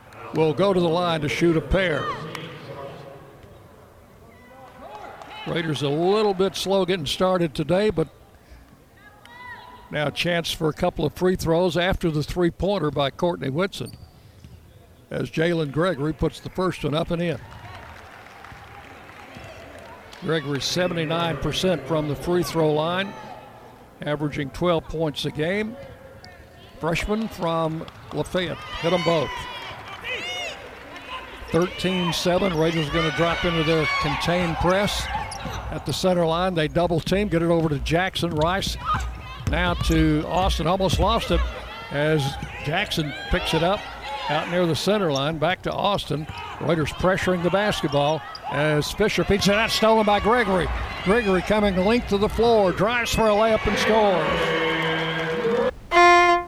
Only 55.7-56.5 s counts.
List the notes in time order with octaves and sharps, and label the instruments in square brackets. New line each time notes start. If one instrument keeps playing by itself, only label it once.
[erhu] F4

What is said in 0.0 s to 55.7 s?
will go to the line to shoot a pair. Raiders a little bit slow getting started today, but now chance for a couple of free throws after the three pointer by Courtney Whitson as Jalen Gregory puts the first one up and in. Gregory 79% from the free throw line, averaging 12 points a game. Freshman from Lafayette hit them both. 13 7. Raiders going to drop into their contained press at the center line. They double team, get it over to Jackson. Rice now to Austin. Almost lost it as Jackson picks it up out near the center line. Back to Austin. Raiders pressuring the basketball as Fisher picks it out, stolen by Gregory. Gregory coming length to the floor, drives for a layup and scores.